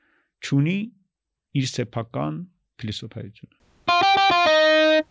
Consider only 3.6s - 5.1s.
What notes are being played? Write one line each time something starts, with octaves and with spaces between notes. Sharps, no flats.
F4
G4
G4
F4
D#4